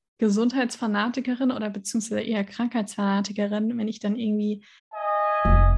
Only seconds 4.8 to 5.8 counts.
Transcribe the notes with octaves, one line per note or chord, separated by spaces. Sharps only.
D#5 E5 G#5
F1